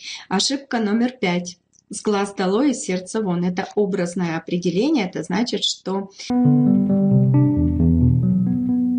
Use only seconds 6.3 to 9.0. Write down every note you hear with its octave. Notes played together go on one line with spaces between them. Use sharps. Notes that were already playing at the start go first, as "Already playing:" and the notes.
Already playing: B3
D3
G3
G3
C3
D4
E2
E2
B2
F#3
B3
B3